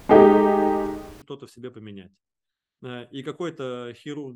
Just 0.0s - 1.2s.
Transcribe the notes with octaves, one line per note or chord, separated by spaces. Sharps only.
G#3 A3 D#4 G4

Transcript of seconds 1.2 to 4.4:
что-то в себе поменять. Э, и какой-то хирург